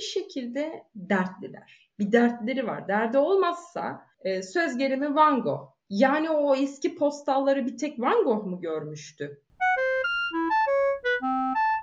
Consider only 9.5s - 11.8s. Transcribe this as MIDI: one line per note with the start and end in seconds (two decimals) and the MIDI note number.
9.61 9.75 78
9.77 10.01 72
10.04 10.28 89
10.33 10.46 64
10.50 10.65 81
10.67 10.92 73
11.05 11.15 71
11.22 11.51 60
11.55 11.76 81